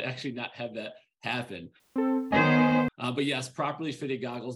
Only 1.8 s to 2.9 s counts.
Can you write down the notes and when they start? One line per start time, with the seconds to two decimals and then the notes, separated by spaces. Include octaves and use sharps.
1.96 C4 A4
2.32 D#3 B3 C5 C#5 D#5 G#5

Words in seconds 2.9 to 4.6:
Uh, but yes, properly fitted goggles.